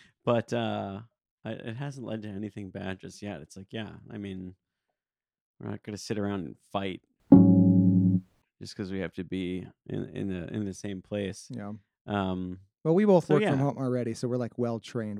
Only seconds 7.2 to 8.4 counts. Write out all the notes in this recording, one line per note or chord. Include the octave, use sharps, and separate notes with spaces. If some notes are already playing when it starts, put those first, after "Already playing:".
G#2 F3 F#3 C#4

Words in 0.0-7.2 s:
but uh I, it hasn't led to anything bad just yet it's like yeah i mean we're not going to sit around and fight